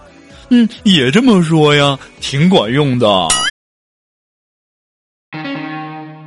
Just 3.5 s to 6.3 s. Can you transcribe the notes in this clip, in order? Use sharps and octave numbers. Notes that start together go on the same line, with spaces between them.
D#3
C#4
D#3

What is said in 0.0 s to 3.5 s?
嗯，也这么说呀，挺管用的。